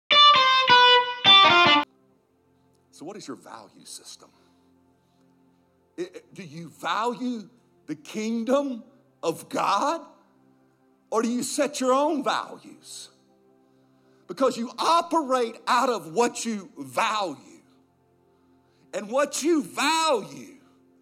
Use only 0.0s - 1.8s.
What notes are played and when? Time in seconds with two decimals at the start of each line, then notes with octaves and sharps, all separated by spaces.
0.13 D5
0.36 C5
0.70 B4
1.26 G4
1.44 D#4
1.50 F4
1.66 D4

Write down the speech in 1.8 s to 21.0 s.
So, what is your value system? It, do you value the kingdom of God? Or do you set your own values? Because you operate out of what you value. And what you value